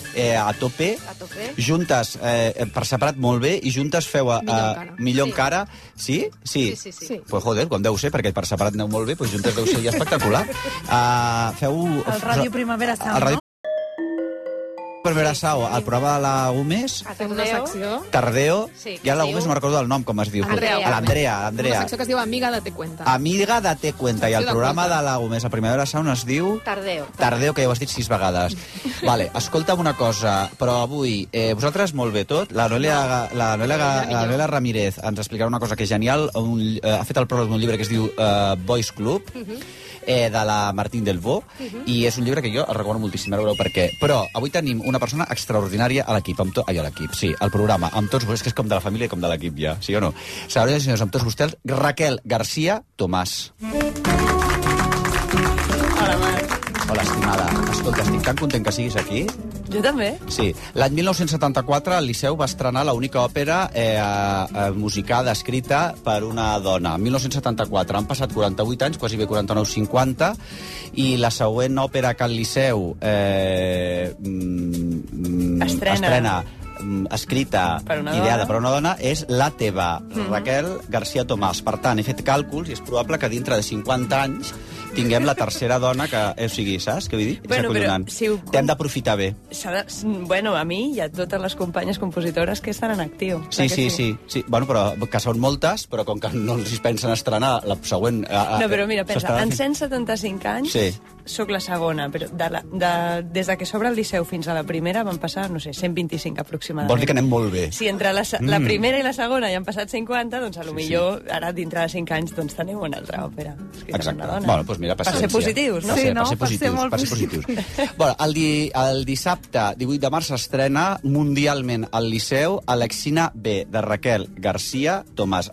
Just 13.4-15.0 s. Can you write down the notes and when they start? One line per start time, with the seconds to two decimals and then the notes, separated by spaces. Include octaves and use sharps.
13.64 D#5
13.78 D5
13.98 E4
14.18 C5
14.46 C5
14.78 A5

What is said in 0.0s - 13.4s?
eh, a tope. A tope. Juntes, eh, per separat molt bé, i juntes feu... Eh, Millor encara. Millor Sí. encara. Sí? Sí. Sí, sí, sí. Pues joder, com deu ser, perquè per separat aneu molt bé, doncs juntes deu ser ja espectacular. Uh, feu... El Ràdio Primavera Sound, El Ràdio?